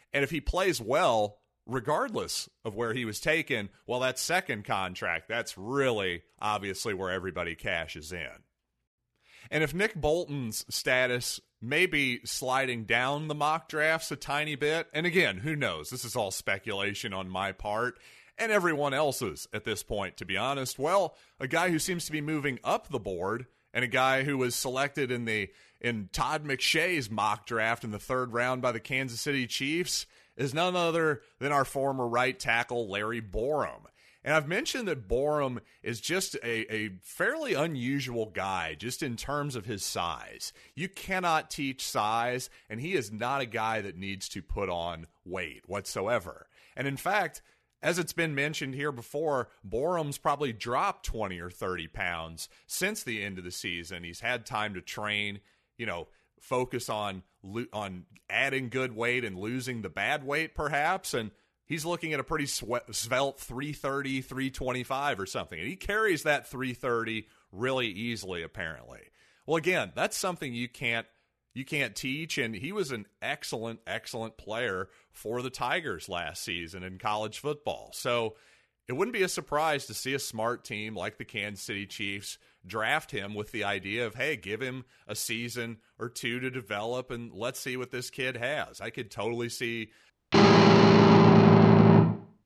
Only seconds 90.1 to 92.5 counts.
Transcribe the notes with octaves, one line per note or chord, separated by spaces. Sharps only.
A2 E3 G3 G#3